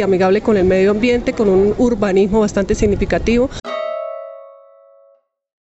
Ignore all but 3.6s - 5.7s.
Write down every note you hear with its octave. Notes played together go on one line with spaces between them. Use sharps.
C#5 D#5 E5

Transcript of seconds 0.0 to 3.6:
amigable con el medio ambiente, con un urbanismo bastante significativo.